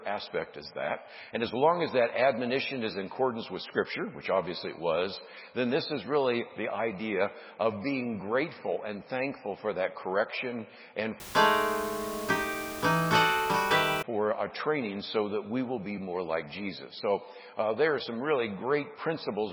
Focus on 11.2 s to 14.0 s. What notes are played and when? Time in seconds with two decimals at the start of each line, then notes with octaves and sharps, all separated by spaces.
11.35 G#3 A3 D#4 D5 F5
12.29 D#4 G4
12.83 E3 D#4
13.11 F#4 A4 C5 D5 D#5 F#5
13.50 G3 F#4
13.71 D#3 G4 B4 E5